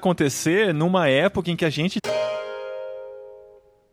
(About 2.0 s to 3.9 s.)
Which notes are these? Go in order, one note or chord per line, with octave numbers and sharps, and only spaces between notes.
G#4 A#4 C5 D#5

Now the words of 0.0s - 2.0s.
acontecer numa época em que a gente